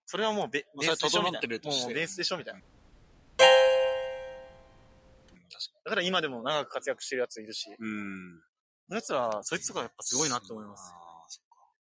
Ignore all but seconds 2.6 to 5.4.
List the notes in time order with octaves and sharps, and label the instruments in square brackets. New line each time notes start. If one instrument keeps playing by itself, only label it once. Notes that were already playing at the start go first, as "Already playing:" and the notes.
[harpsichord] C5 E5 G5 G#5 A#5